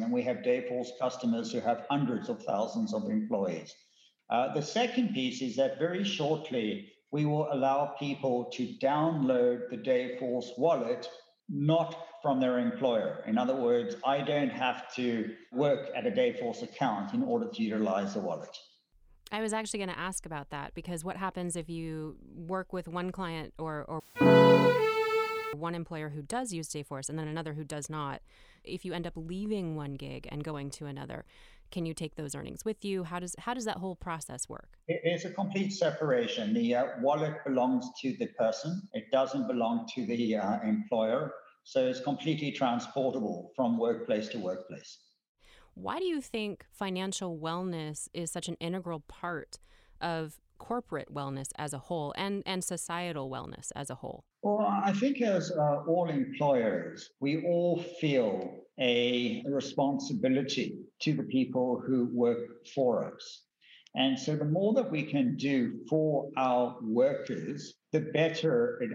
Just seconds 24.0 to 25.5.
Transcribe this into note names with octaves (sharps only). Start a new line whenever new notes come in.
C#3 F#3 A3 B4
A4